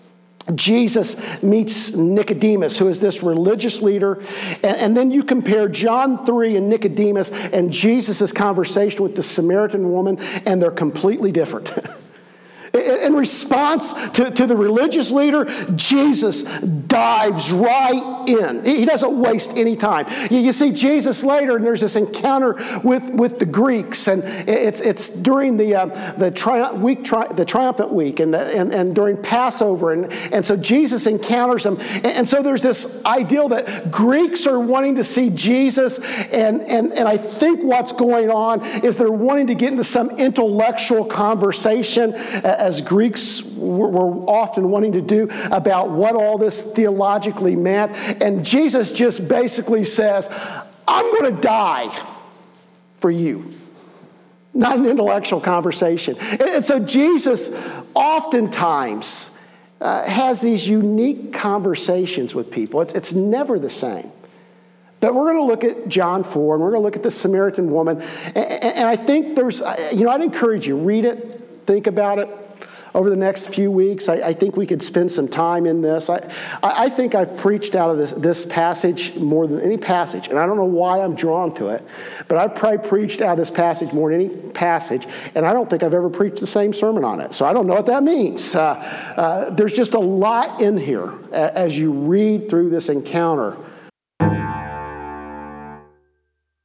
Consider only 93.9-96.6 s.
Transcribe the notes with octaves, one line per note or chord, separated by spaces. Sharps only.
D2 G#2 E3 A5 G6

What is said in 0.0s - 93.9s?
Jesus meets Nicodemus, who is this religious leader. And, and, then you compare John 3 and Nicodemus and Jesus' conversation with the Samaritan woman, and they're completely different. In response to, to the religious leader, Jesus dives right in. He doesn't waste any time. You, see Jesus later, and there's this encounter with, with the Greeks, and it's, it's during the, uh, the, tri- week, tri- the triumphant week and, the, and, and during Passover. And, and so Jesus encounters them. And, and so there's this ideal that Greeks are wanting to see Jesus, and, and, and I think what's going on is they're wanting to get into some intellectual conversation as Greeks were often wanting to do about what all this theologically meant. And Jesus just basically says, I'm going to die for you. Not an intellectual conversation. And so Jesus oftentimes uh, has these unique conversations with people. It's, it's never the same. But we're going to look at John 4 and we're going to look at the Samaritan woman. And, and I think there's, you know, I'd encourage you, read it, think about it, over the next few weeks. I, I think we could spend some time in this. I, I think I've preached out of this, this passage more than any passage, and I don't know why I'm drawn to it, but I've probably preached out of this passage more than any passage, and I don't think I've ever preached the same sermon on it. So I don't know what that means. Uh, uh, there's just a lot in here as you read through this encounter